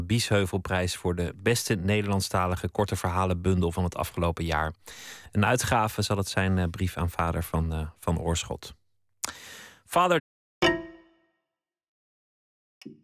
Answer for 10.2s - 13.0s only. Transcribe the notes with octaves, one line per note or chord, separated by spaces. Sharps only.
F3 E4 A#5